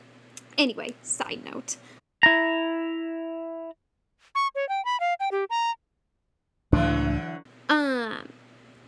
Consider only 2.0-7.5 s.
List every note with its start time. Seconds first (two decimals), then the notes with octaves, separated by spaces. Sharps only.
2.23 E4 A#5
4.35 C#6
4.55 C#5
4.69 G5
4.85 B5
5.00 F5
5.20 G5
5.32 G4
5.50 A#5
6.72 C#2 A2 D3 E3 F#3 D4